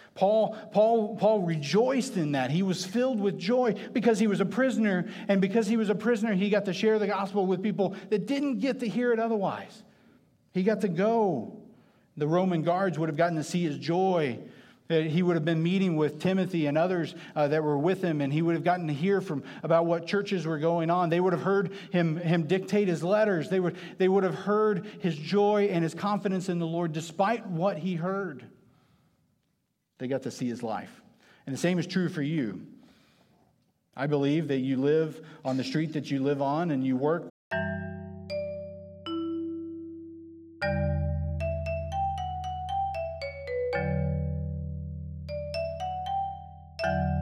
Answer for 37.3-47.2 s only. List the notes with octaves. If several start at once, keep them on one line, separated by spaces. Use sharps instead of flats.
F#2 E3 G3 E5
D5
E4
E2 D3 G3 D5
E5
E5
G5
F#5
F#5
G5
E5
C#5
B4
E2 D3 F#3 C#5
D5
E5
F#5
G5
E5
E2 D3 F#3 F#5